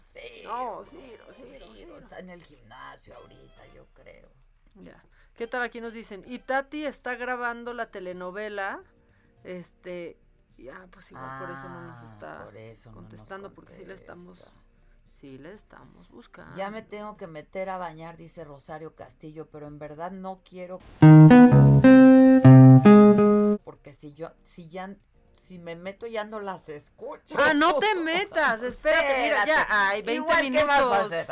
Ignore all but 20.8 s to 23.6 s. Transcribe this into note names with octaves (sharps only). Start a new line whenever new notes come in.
D#3
B3
C#2
C4
C3
G#3
G#3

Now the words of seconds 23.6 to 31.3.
porque si yo, si ya, si me meto ya no las escucho. Ah, no te metas, espérate, mira, ya, Espérate. ay, 20 Igual, minutos. ¿qué vas a hacer?